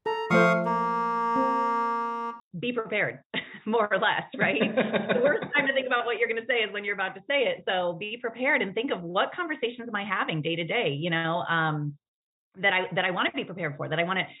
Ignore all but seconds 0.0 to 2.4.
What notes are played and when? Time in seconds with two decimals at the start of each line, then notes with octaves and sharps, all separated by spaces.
0.06 A4 A#5
0.30 F3 A3 C5 F5 C#6 D#6
0.65 A#3
1.36 C4